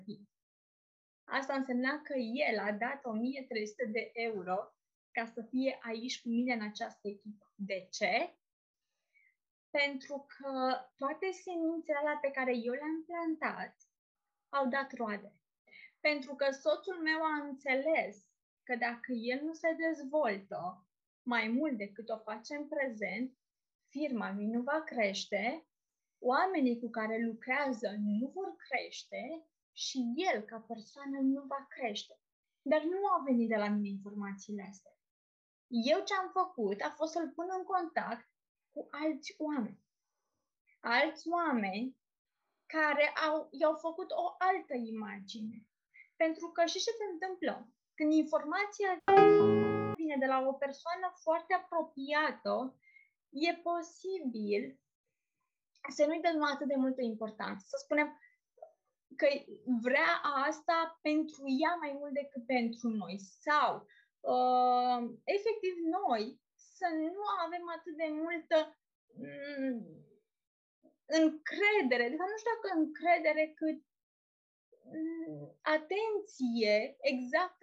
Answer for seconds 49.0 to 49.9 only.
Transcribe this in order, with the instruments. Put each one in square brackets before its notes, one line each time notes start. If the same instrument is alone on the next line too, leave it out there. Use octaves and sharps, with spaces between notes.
[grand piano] G4
E3 G#4
A2
A2